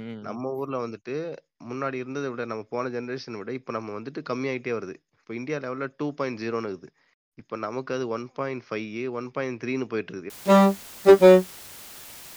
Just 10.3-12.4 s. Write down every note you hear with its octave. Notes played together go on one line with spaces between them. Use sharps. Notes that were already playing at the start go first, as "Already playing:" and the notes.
G3
G3
F#3